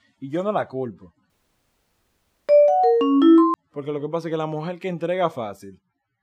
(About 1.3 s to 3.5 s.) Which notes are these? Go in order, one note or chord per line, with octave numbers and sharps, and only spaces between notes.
D5
F#5
A#4
C#4
E4
C6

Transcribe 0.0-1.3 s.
Y yo no la culpo.